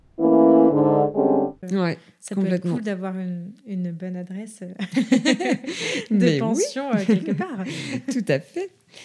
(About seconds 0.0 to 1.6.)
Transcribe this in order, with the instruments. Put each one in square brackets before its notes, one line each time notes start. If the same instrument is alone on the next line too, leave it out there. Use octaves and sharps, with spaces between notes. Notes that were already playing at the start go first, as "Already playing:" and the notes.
[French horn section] E3 A3 A#3 C#4 E4
G#2 D3
D3 G3 G#3 C4 C#4